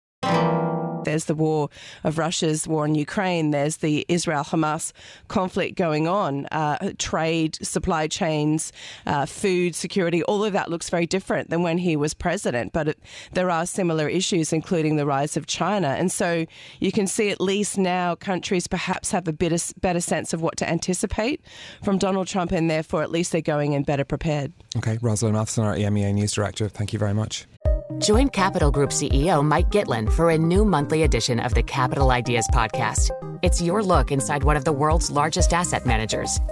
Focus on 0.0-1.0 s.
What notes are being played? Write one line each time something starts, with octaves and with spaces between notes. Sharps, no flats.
E3 F3 G3 A#3 C4